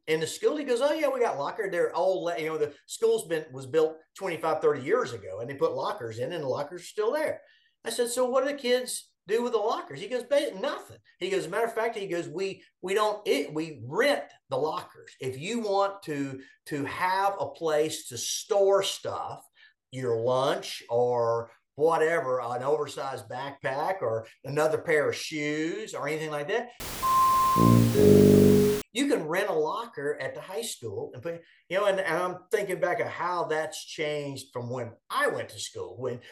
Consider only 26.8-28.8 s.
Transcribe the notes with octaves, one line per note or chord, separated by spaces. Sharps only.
C6
A#1
G1 G#4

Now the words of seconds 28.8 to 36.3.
you can rent a locker at the high school and put, you know, and, and I'm thinking back of how that's changed from when I went to school, when